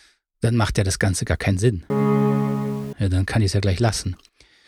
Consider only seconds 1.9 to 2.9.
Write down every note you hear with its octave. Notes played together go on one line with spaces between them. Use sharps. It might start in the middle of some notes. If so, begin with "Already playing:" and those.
Already playing: C#3 G#3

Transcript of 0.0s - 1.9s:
dann macht ja das Ganze gar keinen Sinn.